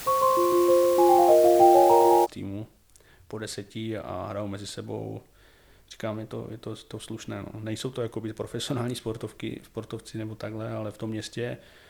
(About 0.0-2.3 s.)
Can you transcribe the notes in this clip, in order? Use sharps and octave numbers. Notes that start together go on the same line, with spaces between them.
C5 C#6
C5 C6
F4
F4
C5
C5
F4 G#5
G5
F4
F5
A#4 D#5
F4 F5
F4 G5
C#5 G#5
A#4 A#5
F4 A#5
G#5